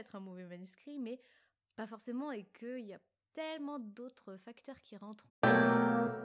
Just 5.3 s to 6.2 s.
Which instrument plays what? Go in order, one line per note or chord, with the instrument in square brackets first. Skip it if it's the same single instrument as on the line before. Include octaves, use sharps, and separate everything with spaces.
[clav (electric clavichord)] B2 A3 [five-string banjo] F#3 G4 [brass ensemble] A#3